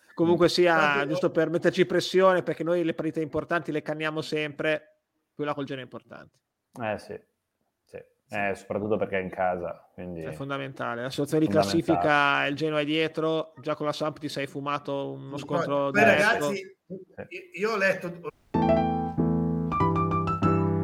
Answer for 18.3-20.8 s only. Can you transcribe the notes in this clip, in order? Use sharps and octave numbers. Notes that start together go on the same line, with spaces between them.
E2 E3 A3 A5
G5
E5
G5
E2 E3 A3
D6
G2 E3 G3 B5
D6
D6
E6
G2 E3 G3 E6